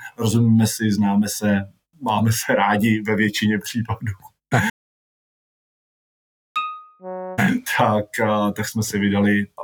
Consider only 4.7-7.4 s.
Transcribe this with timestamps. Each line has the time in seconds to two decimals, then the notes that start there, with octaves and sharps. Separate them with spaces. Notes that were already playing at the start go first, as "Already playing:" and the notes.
6.56 D#6 D#7 E7
7.02 F#3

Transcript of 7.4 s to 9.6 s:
tak, tak jsme se vydali